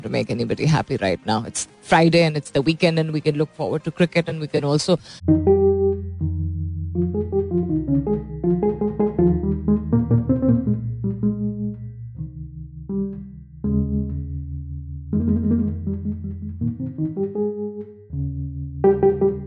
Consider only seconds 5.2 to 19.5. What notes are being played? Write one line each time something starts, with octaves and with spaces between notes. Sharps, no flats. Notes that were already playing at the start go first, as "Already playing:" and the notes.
Already playing: F2
D#3 D#4
G3 G4
F2 D#3
F3 F4
G#3 G#4
G3 G4
F3 F4
F4
C2 C3 D#3 D#4
C#3 C#4
G#3 G#4
F3 F4
G#3 G#4
G#3 G#4
G#3 G#4
D#2 D#3 F3 F4
G3
G#3
A#2 A#3
A#2 A#3
C3 C4
C4
A#2 A#3
C2 A#2 G#3
G3
G#3
C#2 C3 D#3
G3
D#2 C#3 G#3
F2 D#3 G#3
A#3
G#3
A#3
G#3
A#3
G#3
G3
G#3
G3
G#3
G2 A#2 D#3 A#3
C3 C4
D#3 D#4
G3 G4
G#3 G#4
D#2 C#3
G3 G4
G3 G4
G3 G4